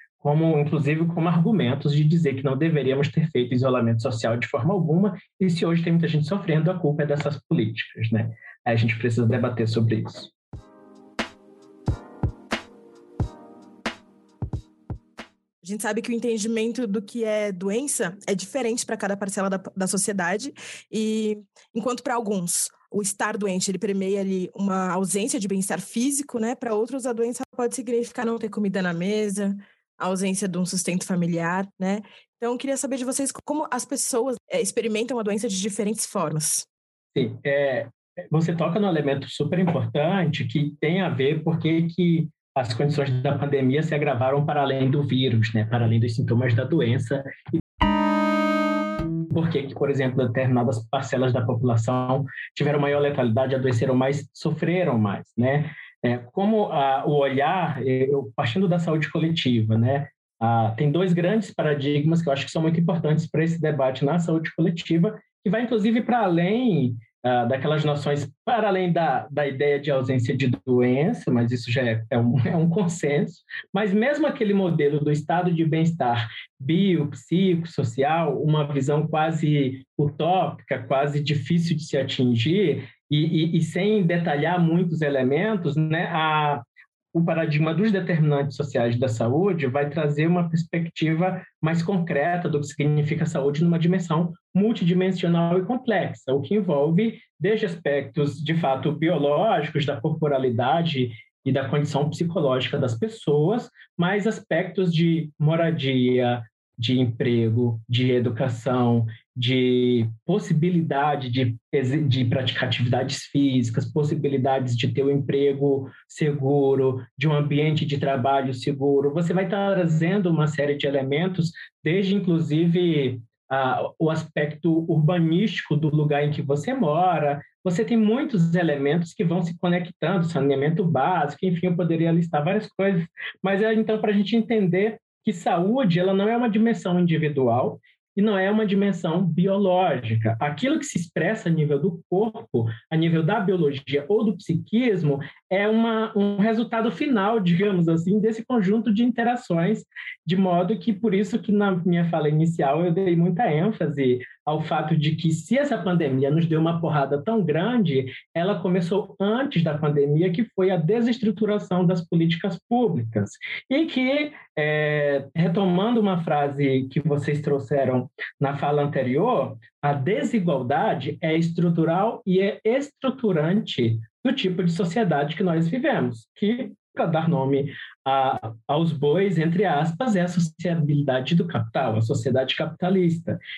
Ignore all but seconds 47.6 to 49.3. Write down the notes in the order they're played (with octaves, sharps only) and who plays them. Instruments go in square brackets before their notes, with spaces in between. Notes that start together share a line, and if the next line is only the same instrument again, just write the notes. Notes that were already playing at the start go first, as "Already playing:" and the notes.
[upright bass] G#3 [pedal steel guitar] D4 A#5 B5 [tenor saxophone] D#4
[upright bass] E3